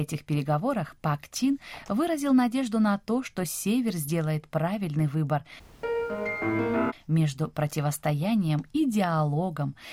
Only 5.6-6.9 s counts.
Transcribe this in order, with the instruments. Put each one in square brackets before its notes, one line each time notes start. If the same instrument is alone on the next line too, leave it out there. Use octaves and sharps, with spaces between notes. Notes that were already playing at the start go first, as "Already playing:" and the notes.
[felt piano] A#4
G#3
C7
A2
A#3
C2